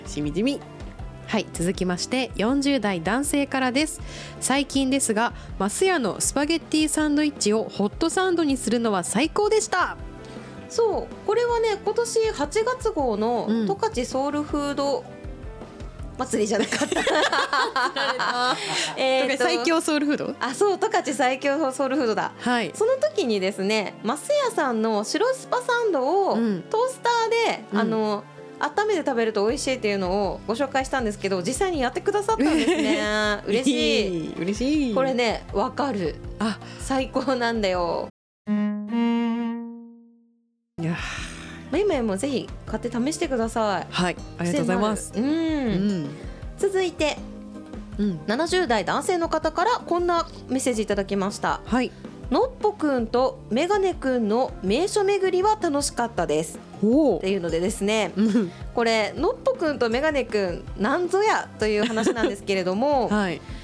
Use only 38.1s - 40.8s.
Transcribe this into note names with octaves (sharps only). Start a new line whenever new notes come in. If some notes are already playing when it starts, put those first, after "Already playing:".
G#3
A#3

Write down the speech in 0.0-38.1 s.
しみじみ。はい続きまして40代男性からです。最近ですがマスヤのスパゲッティサンドイッチをホットサンドにするのは最高でした。そうこれはね今年8月号のうん。十勝ソウルフード祭りじゃなかった。え最強ソウルフード？あそう十勝最強ソウルフードだ。はい。その時にですねマスヤさんの白スパサンドをトうん。ースターで、うん。あの温めて食べると美味しいっていうのをご紹介したんですけど実際にやってくださったんですね。嬉しい。い嬉しい。これねわかる。あ。最高なんだよ。